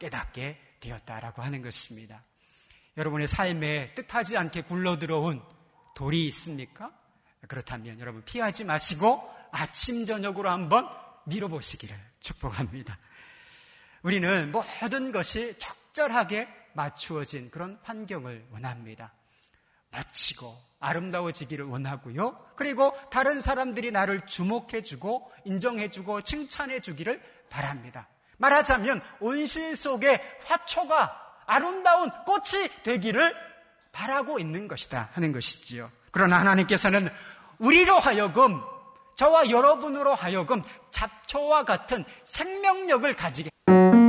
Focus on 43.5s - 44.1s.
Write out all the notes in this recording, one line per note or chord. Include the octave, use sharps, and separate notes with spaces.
F#3
A#3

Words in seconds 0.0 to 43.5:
깨닫게 되었다라고 하는 것입니다. 여러분의 삶에 뜻하지 않게 굴러 들어온 돌이 있습니까? 그렇다면 여러분 피하지 마시고 아침 저녁으로 한번 밀어보시기를 축복합니다. 우리는 모든 것이 적절하게 맞추어진 그런 환경을 원합니다. 멋지고 아름다워지기를 원하고요. 그리고 다른 사람들이 나를 주목해주고 인정해주고 칭찬해주기를 바랍니다. 말하자면 온실 속의 화초가 아름다운 꽃이 되기를 바라고 있는 것이다 하는 것이지요. 그러나 하나님께서는 우리로 하여금 저와 여러분으로 하여금 잡초와 같은 생명력을 가지게